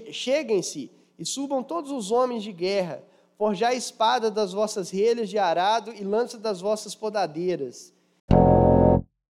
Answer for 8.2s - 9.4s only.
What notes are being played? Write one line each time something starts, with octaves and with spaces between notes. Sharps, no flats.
F1 F2 B2 F#3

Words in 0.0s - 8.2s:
Cheguem-se e subam todos os homens de guerra. Forjai espada das vossas relhas de arado e lança das vossas podadeiras.